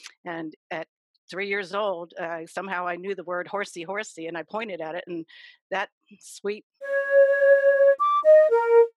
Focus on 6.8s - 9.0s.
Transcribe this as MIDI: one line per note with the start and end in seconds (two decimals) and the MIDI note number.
6.82 7.92 73
7.99 8.20 86
8.24 8.49 75
8.50 8.81 70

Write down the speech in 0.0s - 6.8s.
And at three years old, uh, somehow I knew the word horsey, horsey, and I pointed at it, and that sweet